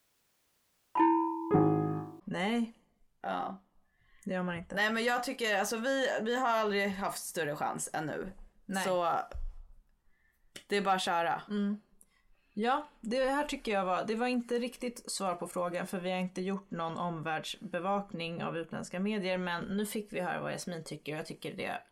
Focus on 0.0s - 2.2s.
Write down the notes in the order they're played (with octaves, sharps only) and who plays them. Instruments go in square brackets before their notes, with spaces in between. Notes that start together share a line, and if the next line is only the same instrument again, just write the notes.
[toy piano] E4 A5 B5
[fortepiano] G#1 G#4